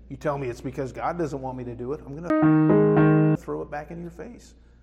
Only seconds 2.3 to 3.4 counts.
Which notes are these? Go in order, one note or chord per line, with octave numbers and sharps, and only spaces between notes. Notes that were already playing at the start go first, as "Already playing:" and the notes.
Already playing: D#4
D#3
G#3
D#3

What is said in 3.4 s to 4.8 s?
throw it back in your face.